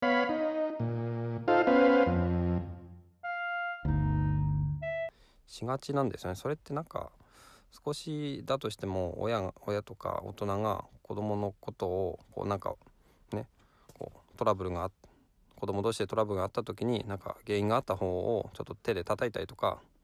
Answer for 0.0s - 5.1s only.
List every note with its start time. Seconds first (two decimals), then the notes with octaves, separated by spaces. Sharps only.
0.02 B3 C#5 F5 B5
0.29 D#4
0.80 A#2
1.48 D#4 F4 A4 C5 F5
1.67 B3 C#4 B4 C5 F5
2.06 F2
3.24 F5
3.85 G1 D2 D#4
4.82 E5